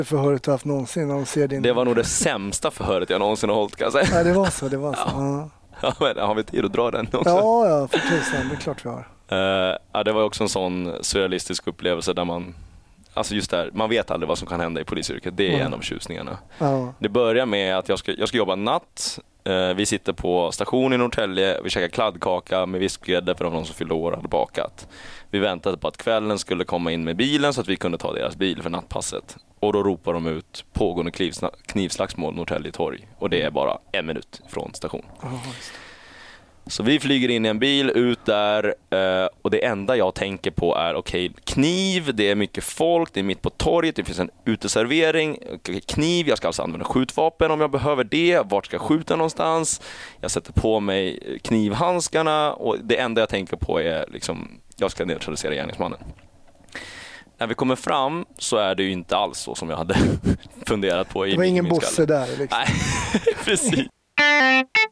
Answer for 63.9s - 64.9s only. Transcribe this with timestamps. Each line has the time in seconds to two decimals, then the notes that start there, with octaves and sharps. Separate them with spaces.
64.19 D4
64.40 C4
64.76 A4